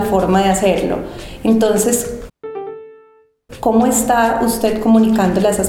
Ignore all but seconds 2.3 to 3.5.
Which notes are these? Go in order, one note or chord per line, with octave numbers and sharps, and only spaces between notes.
A4
G4
A4